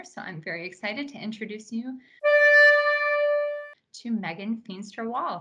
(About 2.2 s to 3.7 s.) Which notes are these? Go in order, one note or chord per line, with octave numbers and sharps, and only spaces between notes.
D5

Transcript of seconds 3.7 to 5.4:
to Megan Feenstra Wall.